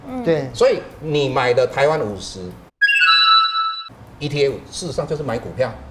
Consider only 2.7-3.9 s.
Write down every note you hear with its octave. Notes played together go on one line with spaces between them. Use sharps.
G#6
F7
E7
F#6
E6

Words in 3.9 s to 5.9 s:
ETF，事实上就是买股票。